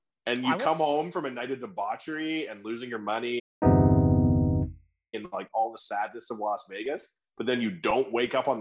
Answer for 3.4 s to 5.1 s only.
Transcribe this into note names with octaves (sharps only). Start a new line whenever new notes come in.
G1 E2 C3 B3 D#4